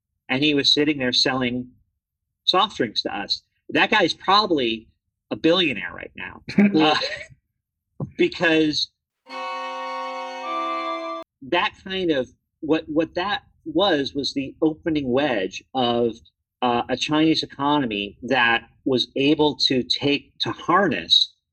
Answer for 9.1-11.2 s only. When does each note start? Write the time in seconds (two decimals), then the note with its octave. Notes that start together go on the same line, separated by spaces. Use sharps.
9.27 C4 F#4 A#5
10.43 E4 C6 D6